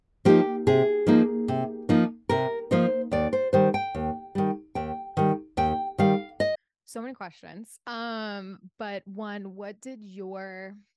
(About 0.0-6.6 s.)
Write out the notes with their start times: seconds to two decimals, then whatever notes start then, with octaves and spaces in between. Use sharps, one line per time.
0.25 F3 A#3 D#4 G4
0.67 C3 G#4
1.07 F3 A#3 D#4
1.48 C3
1.89 F3 A#3 D#4
2.29 C3 A#4
2.71 F3 A#3 D#4 C5
3.11 D#2 D5
3.33 C5
3.53 D#3 G3 C5
3.74 G5
3.95 D#2
4.35 D#3 G3
4.75 D#2 G5
5.17 D#3 G3
5.57 D#2 G5
5.98 D#3 G3 F5
6.40 D#5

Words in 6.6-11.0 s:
so many questions. Um, but one, what did your